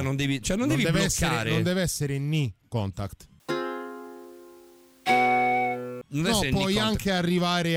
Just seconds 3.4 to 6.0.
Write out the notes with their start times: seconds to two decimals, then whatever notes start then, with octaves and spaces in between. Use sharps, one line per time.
3.49 C4 F4 G#4
5.06 B2 G#4 C#5 F#5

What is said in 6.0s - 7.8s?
No, puoi contact. anche arrivare